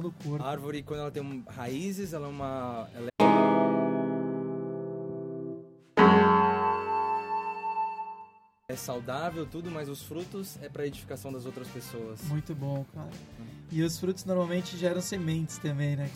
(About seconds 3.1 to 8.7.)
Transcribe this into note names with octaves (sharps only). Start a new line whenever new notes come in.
C3 E3 G#3 D#4
F#2 G#3 A5